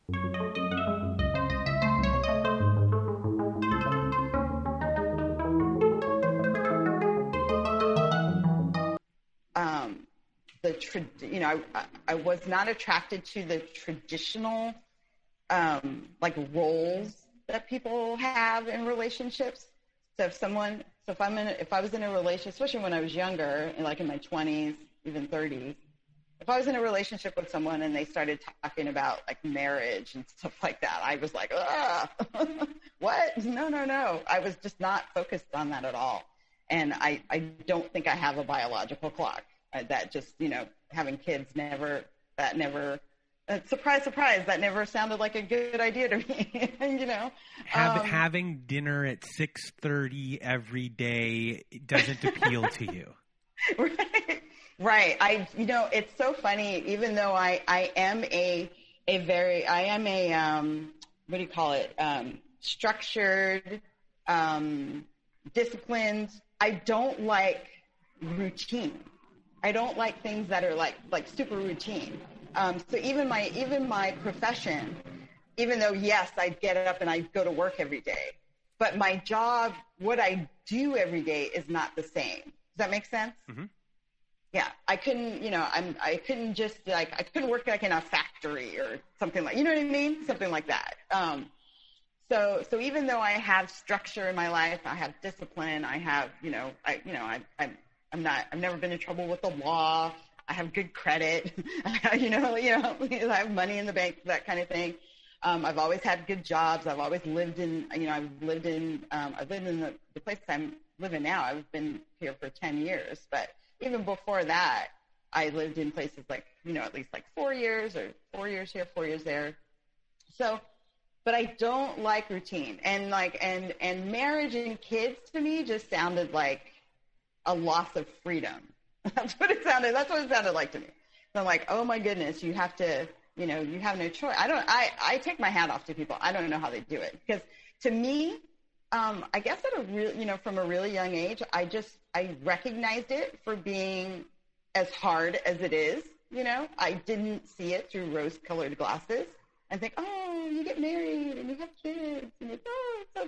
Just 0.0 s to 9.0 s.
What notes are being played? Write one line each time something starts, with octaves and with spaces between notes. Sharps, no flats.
F#2 C#5
F#2
D#5
A3
F#2 D#5
F#2 F#5
E5
G#3
F#2
C#2 D#5
C#3 C5
C#2 D#5
C#2 E5
A3 C5
C2
C#5
C3
A3 D#5
A3 C5
G#2
G#2
A3
G#3
A2
G#3
A2
C5
C#2 A4
C#3 C5
A4
C#2
C5
C#2
D#2 C#4
D#2
D#2 C#4
D#2 D#4
G#3 D#4
D#2
D#4
D#2
E4
E3
A2 F#4
A2
A4
G#3
C#5
A2
E3 C5
A2 C5
A3 G#4
A4
E3
G#3 F#4
G#3 G#4
C#3
D#2 C5
A3 D#5
A3 E5
A3 D#5
D#3 E5
E3 F#5
F#2
E3
F#2
E3 D#5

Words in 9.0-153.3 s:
um, the tra- you know I, I was not attracted to the traditional um, like roles that people have in relationships. So if someone so if I'm in if I was in a relationship, especially when I was younger, like in my 20s, even 30s, if I was in a relationship with someone and they started talking about like marriage and stuff like that, I was like, what? No, no, no. I was just not focused on that at all. And I, I don't think I have a biological clock. Uh, that just, you know, having kids never, that never, uh, surprise, surprise, that never sounded like a good idea to me. you know, Have, um, having dinner at six thirty every day doesn't appeal to you. Right. Right. I, you know, it's so funny. Even though I, I am a, a very, I am a, um, what do you call it? Um, structured, um, disciplined. I don't like routine. I don't like things that are like, like super routine. Um, so even my, even my profession, even though yes, I get up and I go to work every day, but my job, what I do every day is not the same. Does that make sense? Mm-hmm yeah, I couldn't, you know, I'm, I couldn't just like, I couldn't work like in a factory or something like, you know what I mean? Something like that. Um, so, so even though I have structure in my life, I have discipline, I have, you know, I, you know, I, I'm, I'm not, I've never been in trouble with the law. I have good credit. you know, you know, I have money in the bank, that kind of thing. Um, I've always had good jobs. I've always lived in, you know, I've lived in, um, I've lived in the, the place I'm living now. I've been here for 10 years, but even before that, I lived in places like, you know, at least like four years or four years here, four years there. So, but I don't like routine and like, and, and marriage and kids to me just sounded like a loss of freedom. That's what it sounded, that's what it sounded like to me. So I'm like, oh my goodness, you have to, you know, you have no choice. I don't, I, I take my hat off to people. I don't know how they do it because to me, um, I guess at a real, you know, from a really young age, I just, I recognized it for being as hard as it is. You know, I didn't see it through rose-colored glasses and think, oh, you get married and you have kids and it's, oh, it's so